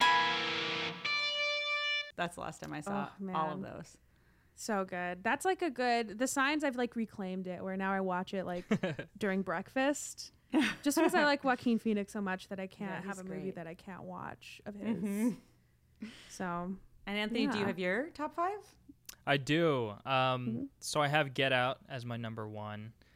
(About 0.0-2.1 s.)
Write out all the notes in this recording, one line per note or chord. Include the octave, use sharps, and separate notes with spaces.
E3 A#3 G#5 B5
D5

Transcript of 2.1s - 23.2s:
That's the last time I saw Oh, all of those. So good. That's like a good. The signs I've like reclaimed it, where now I watch it like during breakfast, just because I like Joaquin Phoenix so much that I can't Yeah, have a movie that I can't watch of his. Mhm. So And Antony, do you have your top five? I do. Um, Mm-hmm. So I have Get Out as my number one.